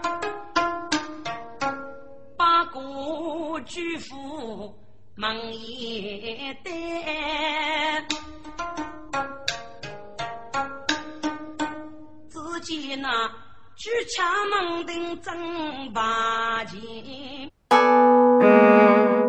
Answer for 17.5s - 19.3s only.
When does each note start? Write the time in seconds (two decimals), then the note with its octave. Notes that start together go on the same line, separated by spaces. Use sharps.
17.71 B3 A4 D5 G#5
18.41 G#3 A#3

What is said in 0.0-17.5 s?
八个巨富忙一担，举枪门定争霸前，